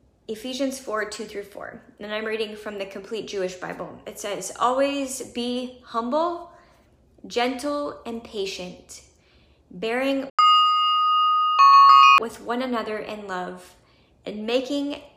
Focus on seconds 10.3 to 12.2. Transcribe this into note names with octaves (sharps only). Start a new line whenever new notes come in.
D#6
C#6
C#6
D#6
D#7